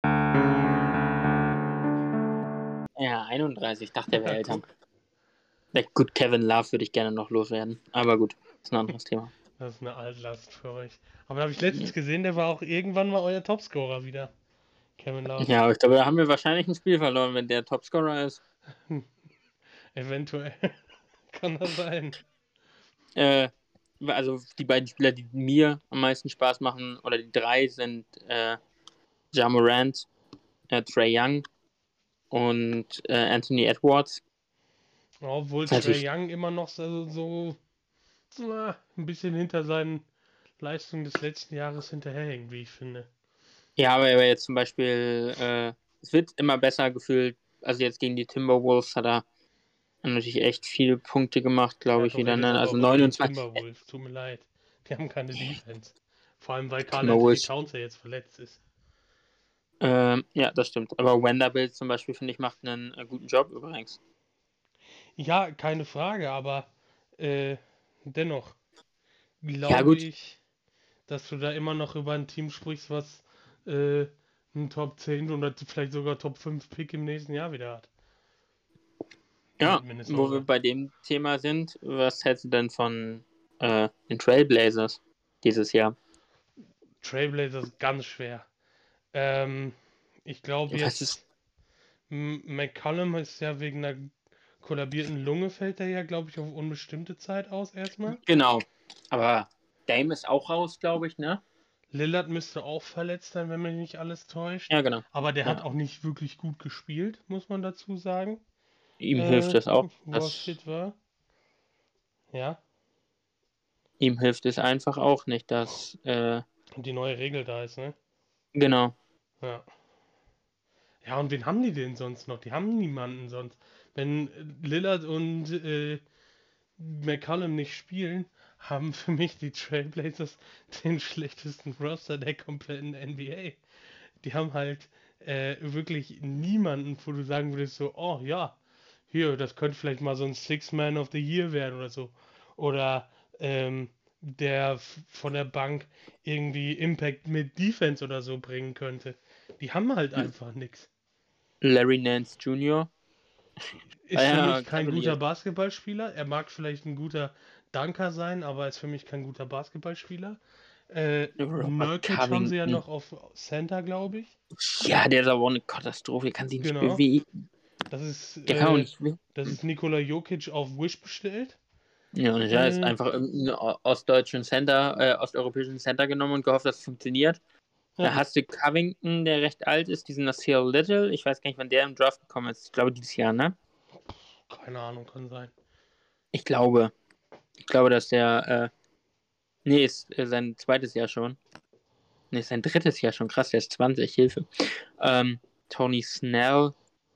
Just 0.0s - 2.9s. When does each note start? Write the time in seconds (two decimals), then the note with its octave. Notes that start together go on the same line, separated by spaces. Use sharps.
0.04 D2
0.34 C#3
0.64 D2
0.94 D2
1.24 D2
1.54 D2
1.84 D4
2.13 A3
2.43 A3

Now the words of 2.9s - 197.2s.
Ja, 31, ich dachte, er wäre älter. Ja, gut, Kevin Love würde ich gerne noch loswerden, aber gut, ist ein anderes Thema. Das ist eine Altlast für euch. Aber da habe ich letztens gesehen, der war auch irgendwann mal euer Topscorer wieder. Kevin Love. Ja, aber ich glaube, da haben wir wahrscheinlich ein Spiel verloren, wenn der Topscorer ist. Eventuell. Kann das sein. Äh, also die beiden Spieler, die mir am meisten Spaß machen, oder die drei sind äh, Ja Morant, äh, Trey Young und äh, Anthony Edwards. Obwohl Trey Young immer noch so, so na, ein bisschen hinter seinen Leistungen des letzten Jahres hinterherhängt, wie ich finde. Ja, aber jetzt zum Beispiel, äh, es wird immer besser gefühlt. Also jetzt gegen die Timberwolves hat er natürlich echt viele Punkte gemacht, glaube ja, ich, wieder. Ne? Also 29. Timberwolves, tut mir leid. Die haben keine Defense. Vor allem, weil Carl Anthony Towns ja jetzt verletzt ist. Ähm, ja, das stimmt. Aber Wenderbilt zum Beispiel, finde ich, macht einen äh, guten Job übrigens. Ja, keine Frage, aber äh, dennoch glaube ja, ich, dass du da immer noch über ein Team sprichst, was äh, einen Top 10 oder vielleicht sogar Top 5 Pick im nächsten Jahr wieder hat. Ja, wo wir bei dem Thema sind, was hältst du denn von äh, den Trailblazers dieses Jahr? Trailblazers ganz schwer. Ähm, ich glaube ja, jetzt, ist... McCollum ist ja wegen einer kollabierten Lunge fällt er ja, glaube ich, auf unbestimmte Zeit aus erstmal. Genau. Aber Dame ist auch raus, glaube ich, ne? Lillard müsste auch verletzt sein, wenn mich nicht alles täuscht. Ja, genau. Aber der ja. hat auch nicht wirklich gut gespielt, muss man dazu sagen. Ihm äh, hilft es auch. Wo das fit war. Ja. Ihm hilft es einfach auch nicht, dass äh, die neue Regel da ist, ne? Genau. Ja. Ja, und wen haben die denn sonst noch? Die haben niemanden sonst. Wenn Lillard und äh, McCallum nicht spielen, haben für mich die Trailblazers den schlechtesten Roster der kompletten NBA. Die haben halt äh, wirklich niemanden, wo du sagen würdest so, oh ja, hier, das könnte vielleicht mal so ein Six-Man of the Year werden oder so. Oder ähm, der von der Bank irgendwie Impact mit Defense oder so bringen könnte. Die haben halt einfach nichts. Larry Nance Jr. Ist ah, für mich kein guter Basketballspieler. Er mag vielleicht ein guter Dunker sein, aber ist für mich kein guter Basketballspieler. Äh, Nurkic haben sie ja noch auf Center, glaube ich. Ja, der ist aber auch eine Katastrophe. Kann sich nicht genau. bewegen. Das ist, äh, das ist Nikola Jokic auf Wish bestellt. Ja, und er äh, ist einfach irgendeinen ostdeutschen Center, äh, osteuropäischen Center genommen und gehofft, dass es funktioniert. Ja. Da hast du Covington, der recht alt ist, diesen Nasir Little. Ich weiß gar nicht, wann der im Draft gekommen ist. Ich glaube, dieses Jahr, ne? Keine Ahnung, kann sein. Ich glaube. Ich glaube, dass der. Äh, nee, ist äh, sein zweites Jahr schon. Nee, ist sein drittes Jahr schon. Krass, der ist 20, Hilfe. Ähm, Tony Snell,